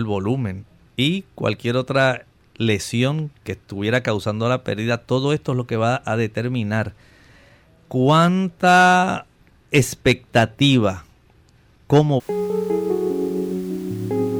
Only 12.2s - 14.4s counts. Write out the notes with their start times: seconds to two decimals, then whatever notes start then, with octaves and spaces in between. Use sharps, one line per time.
12.29 F#3 G#4
12.50 F#3 A4
12.70 E4 G#4
12.90 E4 F#4
13.10 C#4
13.30 F#3
13.51 F#3
13.71 D#4
13.91 A2
14.11 C4 G#4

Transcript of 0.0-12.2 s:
volumen, y cualquier otra lesión que estuviera causando la pérdida, todo esto es lo que va a determinar cuánta expectativa, cómo